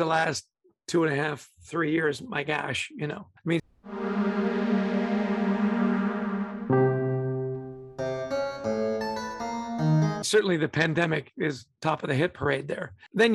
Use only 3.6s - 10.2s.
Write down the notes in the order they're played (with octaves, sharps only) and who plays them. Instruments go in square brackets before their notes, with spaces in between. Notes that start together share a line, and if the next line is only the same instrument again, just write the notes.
[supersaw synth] G3 G#3 A#3
[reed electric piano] C3 G4
[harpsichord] C3
C#4
A2
A5
B4
A#3
D#3
G#3